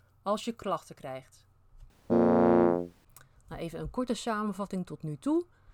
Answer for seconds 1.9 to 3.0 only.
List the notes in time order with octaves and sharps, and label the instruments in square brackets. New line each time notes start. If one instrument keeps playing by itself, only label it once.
[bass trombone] F2 [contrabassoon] A#2